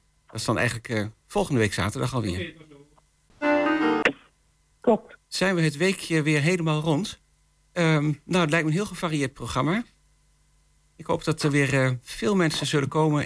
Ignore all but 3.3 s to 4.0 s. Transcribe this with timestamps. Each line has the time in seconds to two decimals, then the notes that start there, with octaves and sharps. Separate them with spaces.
3.42 F2 D4
3.66 D#4
3.78 D3 G3 A#3